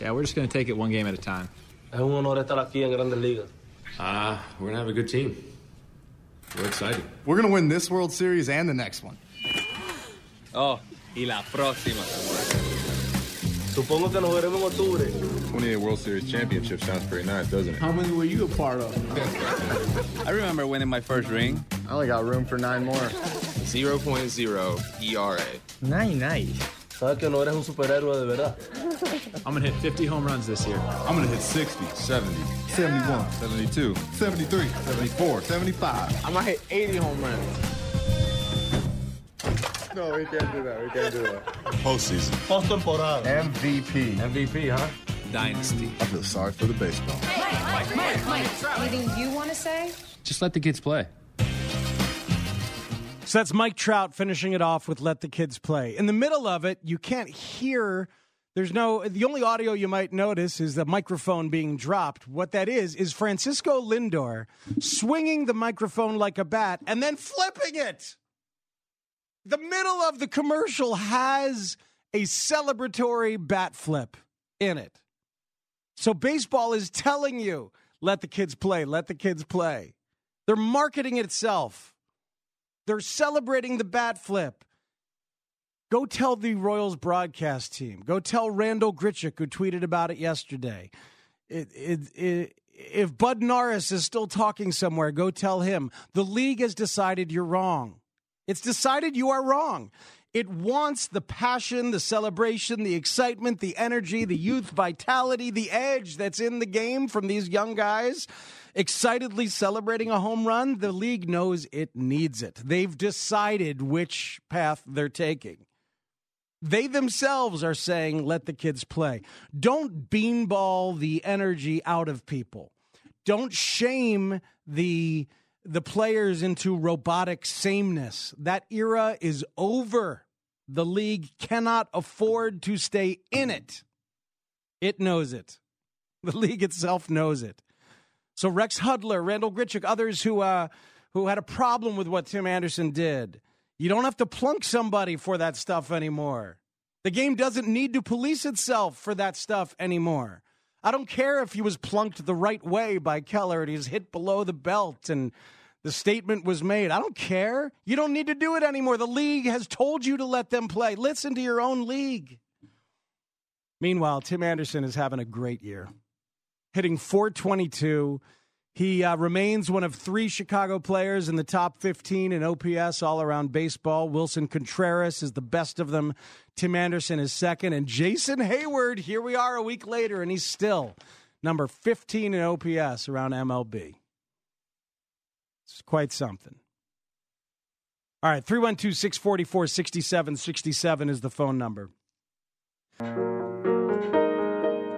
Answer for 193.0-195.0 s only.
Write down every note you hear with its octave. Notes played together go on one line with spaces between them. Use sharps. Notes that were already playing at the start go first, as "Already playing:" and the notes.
Already playing: A#2
F#3 A#3
A#2
F#3 A#3
G#3
D#4 A#4 D#5
G#3
D#4 A#4 D#5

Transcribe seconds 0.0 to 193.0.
Yeah, we're just going to take it one game at a time. Es un honor estar aquí en Grandes Ligas. Uh, we're going to have a good team. We're excited. We're going to win this World Series and the next one. Oh, y la próxima. Supongo que nos veremos en octubre. 28 World Series championship sounds pretty nice, doesn't it? How many were you a part of? I remember winning my first ring. I only got room for nine more. 0.0 ERA. Nice, nice. Sabes que no eres un superhéroe de verdad. I'm going to hit 50 home runs this year. I'm going to hit 60, 70, 71, 72, 73, 74, 75. I'm going to hit 80 home runs. No, we can't do that. We can't do that. Postseason. Postemporada. MVP. MVP, huh? Dynasty. I feel sorry for the baseball. Mike, Mike, Mike, anything you want to say? Just let the kids play. So that's Mike Trout finishing it off with Let the Kids Play. In the middle of it, you can't hear. There's no. The only audio you might notice is the microphone being dropped. What that is, is Francisco Lindor swinging the microphone like a bat and then flipping it. The middle of the commercial has a celebratory bat flip in it. So baseball is telling you, let the kids play, let the kids play. They're marketing itself. They're celebrating the bat flip. Go tell the Royals broadcast team. Go tell Randall Grichuk, who tweeted about it yesterday. It, it, it, if Bud Norris is still talking somewhere, go tell him. The league has decided you're wrong. It's decided you are wrong. It wants the passion, the celebration, the excitement, the energy, the youth vitality, the edge that's in the game from these young guys excitedly celebrating a home run. The league knows it needs it. They've decided which path they're taking. They themselves are saying, let the kids play. Don't beanball the energy out of people. Don't shame the the players into robotic sameness. That era is over. The league cannot afford to stay in it. It knows it. The league itself knows it. So Rex Hudler, Randall Grichuk, others who uh, who had a problem with what Tim Anderson did, you don't have to plunk somebody for that stuff anymore. The game doesn't need to police itself for that stuff anymore. I don't care if he was plunked the right way by Keller and he's hit below the belt and the statement was made. I don't care. You don't need to do it anymore. The league has told you to let them play. Listen to your own league. Meanwhile, Tim Anderson is having a great year, hitting 422. He uh, remains one of three Chicago players in the top 15 in OPS all around baseball. Willson Contreras is the best of them. Tim Anderson is second. And Jason Heyward, here we are a week later, and he's still number 15 in OPS around MLB. It's quite something. All right, 312 644 6767 is the phone number.